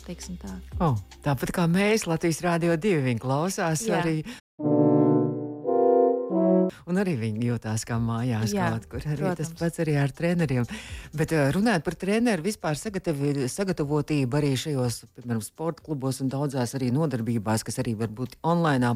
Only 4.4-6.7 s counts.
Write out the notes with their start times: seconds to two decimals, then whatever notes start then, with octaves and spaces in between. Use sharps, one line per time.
4.61 B2 D3 D#3 A#3 D4
5.65 C4 F4 G4 A#4 B4
6.31 F#3 E4